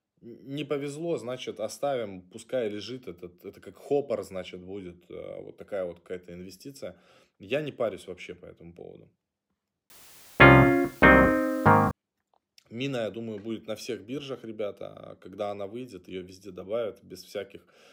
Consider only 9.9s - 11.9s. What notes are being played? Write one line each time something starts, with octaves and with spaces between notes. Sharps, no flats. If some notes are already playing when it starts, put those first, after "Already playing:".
C2 C3 F3 C#4 F4
C2 C3 D#3 F#3 A#3 C4 D#4
G#2 D#3 A#3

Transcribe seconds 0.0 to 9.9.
Не повезло, значит, оставим, пускай лежит, этот, это как хоппер, значит, будет э, вот такая вот какая-то инвестиция. Я не парюсь вообще по этому поводу.